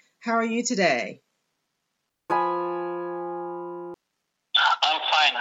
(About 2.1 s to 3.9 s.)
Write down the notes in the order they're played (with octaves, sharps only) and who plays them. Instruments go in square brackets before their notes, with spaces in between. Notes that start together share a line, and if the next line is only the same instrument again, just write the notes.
[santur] F3 G#5 B5